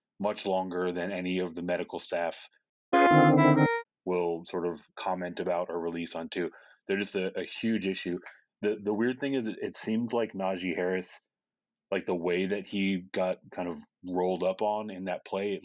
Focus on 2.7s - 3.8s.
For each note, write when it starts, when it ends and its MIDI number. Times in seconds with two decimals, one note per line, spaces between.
2.93 3.07 61
2.93 3.29 65
2.93 3.07 68
2.93 3.07 71
3.11 3.66 50
3.11 3.66 51
3.11 3.66 60
3.38 3.51 64
3.57 3.77 70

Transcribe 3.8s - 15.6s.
will sort of comment about or release onto. They're just a, a huge issue. The the weird thing is, it, it seemed like Najee Harris like the way that he got kind of rolled up on in that play, it